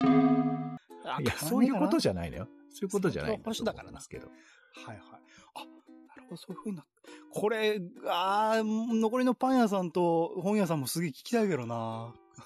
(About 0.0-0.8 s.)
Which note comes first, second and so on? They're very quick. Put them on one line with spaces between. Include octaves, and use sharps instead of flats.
C4 D#3 B3